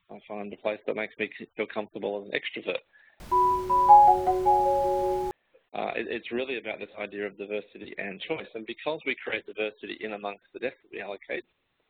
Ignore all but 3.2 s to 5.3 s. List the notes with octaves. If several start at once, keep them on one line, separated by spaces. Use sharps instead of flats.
F#4 B5
F#4
C#5 B5
C#5 G#5
F#4 F#5
F#4 F#5
C#5 G#5
C#5
F#4
F#4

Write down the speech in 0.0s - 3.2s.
I find a place that makes me feel comfortable as an extrovert.